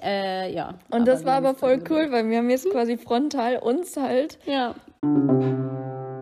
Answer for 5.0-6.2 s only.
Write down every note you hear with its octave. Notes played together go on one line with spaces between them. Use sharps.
D3
C#3
C3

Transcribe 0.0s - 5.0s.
Äh, ja. Und das war aber voll cool, weil wir haben jetzt quasi frontal uns halt ja